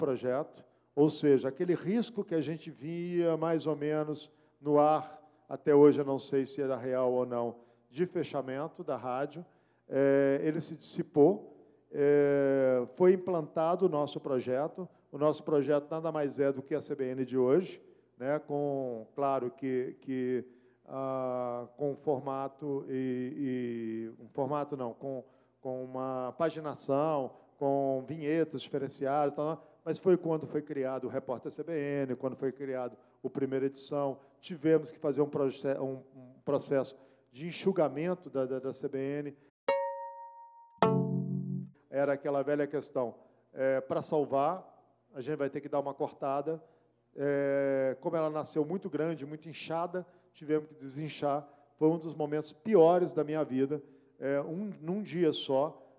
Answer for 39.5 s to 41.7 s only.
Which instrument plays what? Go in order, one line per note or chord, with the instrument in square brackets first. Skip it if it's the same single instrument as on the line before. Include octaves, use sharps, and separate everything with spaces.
[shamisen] C#5 [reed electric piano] A#5
[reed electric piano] C#3 F#3 [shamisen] A3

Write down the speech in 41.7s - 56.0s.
era aquela velha questão, é, para salvar, a gente vai ter que dar uma cortada, é, como ela nasceu muito grande, muito inchada, tivemos que desinchar, foi um dos momentos piores da minha vida, é, um, num dia só,